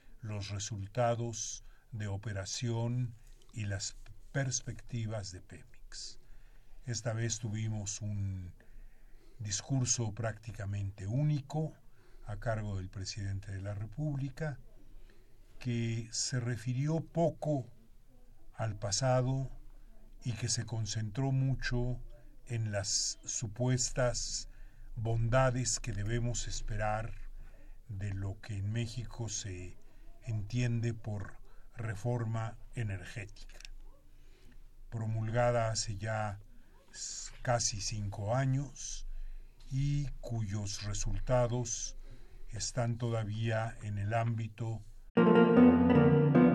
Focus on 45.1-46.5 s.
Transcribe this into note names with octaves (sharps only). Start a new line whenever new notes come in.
F3 A#3
A3
A#3
F2 B3
B3
D3 A#3
F3 B3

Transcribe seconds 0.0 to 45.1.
los resultados de operación y las perspectivas de Pemex. Esta vez tuvimos un discurso prácticamente único a cargo del presidente de la República, que se refirió poco al pasado y que se concentró mucho en las supuestas bondades que debemos esperar de lo que en México se entiende por reforma energética promulgada hace ya casi cinco años y cuyos resultados están todavía en el ámbito